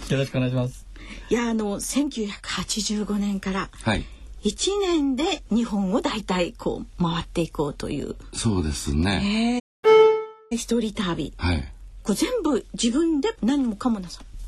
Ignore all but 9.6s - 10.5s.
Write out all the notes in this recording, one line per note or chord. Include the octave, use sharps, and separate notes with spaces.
A4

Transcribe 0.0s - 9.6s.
よろしくお願いします。いや、あの、1985年からはい。1年で日本を大体こう回っていこうという、そうですね。